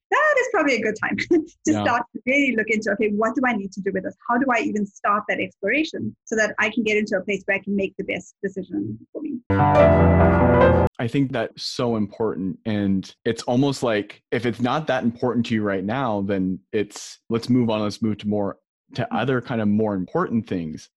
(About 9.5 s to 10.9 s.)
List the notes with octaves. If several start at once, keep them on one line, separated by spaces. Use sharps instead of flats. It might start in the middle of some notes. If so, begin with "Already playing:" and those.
Already playing: G2
D3
D5
F1 E5
F2
C2
B2
B4
F1 C5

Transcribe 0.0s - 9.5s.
That is probably a good time to yeah. start to really look into, okay, what do I need to do with this? How do I even start that exploration so that I can get into a place where I can make the best decision for me?